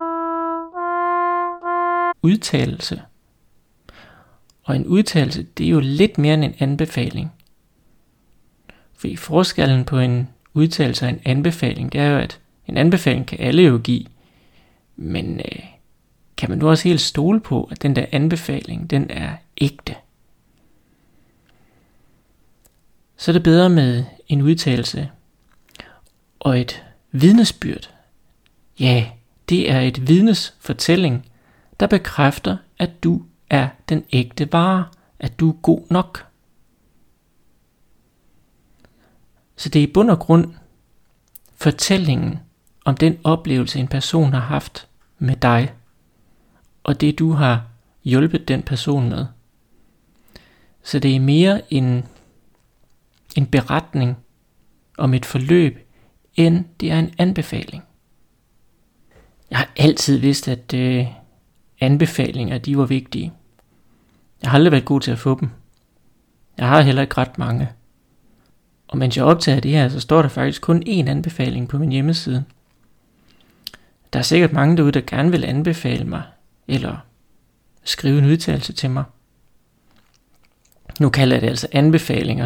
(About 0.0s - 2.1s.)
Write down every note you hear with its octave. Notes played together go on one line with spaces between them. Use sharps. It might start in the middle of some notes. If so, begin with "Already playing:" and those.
Already playing: E4
F4
F4